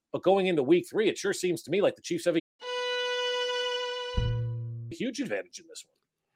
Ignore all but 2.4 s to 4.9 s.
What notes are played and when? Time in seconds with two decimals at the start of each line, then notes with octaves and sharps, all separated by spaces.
2.64 B4 F#6
4.17 A#2